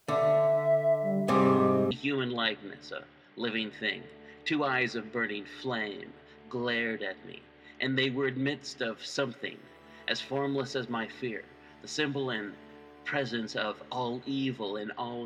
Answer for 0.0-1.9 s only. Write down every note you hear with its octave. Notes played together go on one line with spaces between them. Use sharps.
D3 E5
G3
G#2 C3 G3 G#3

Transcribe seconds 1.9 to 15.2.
human likeness, a living thing, two eyes of burning flame, glared at me, and they were amidst of something as formless as my fear, the symbol and presence of all evil and all